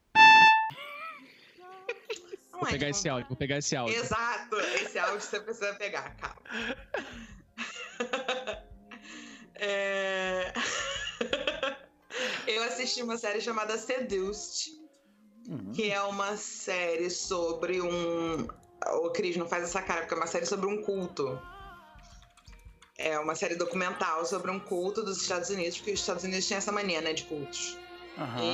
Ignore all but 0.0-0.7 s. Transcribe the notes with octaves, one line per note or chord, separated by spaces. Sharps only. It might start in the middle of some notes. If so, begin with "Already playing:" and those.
A5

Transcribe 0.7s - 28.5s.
Vou pegar esse áudio, vou pegar esse áudio. Exato, esse áudio você precisa pegar, calma. É... Eu assisti uma série chamada Seduced, uhum. que é uma série sobre um. O Cris não faz essa cara, porque é uma série sobre um culto. É uma série documental sobre um culto dos Estados Unidos, porque os Estados Unidos têm essa mania, né, de cultos. Uhum.